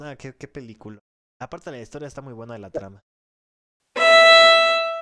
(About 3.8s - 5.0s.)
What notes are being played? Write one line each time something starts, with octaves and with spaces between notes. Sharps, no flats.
E5